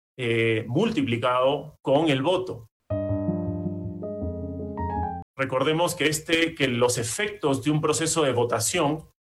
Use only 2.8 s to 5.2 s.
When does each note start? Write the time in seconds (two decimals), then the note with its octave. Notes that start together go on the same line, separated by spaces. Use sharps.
2.90 G2 D#5
3.09 G2
3.28 F3
3.46 G2
3.65 F3
3.83 G2
4.02 G#3 D#5
4.21 F2
4.41 C#3
4.59 G#3
4.77 F2 A#5
4.90 G#5
4.96 F2
5.03 G5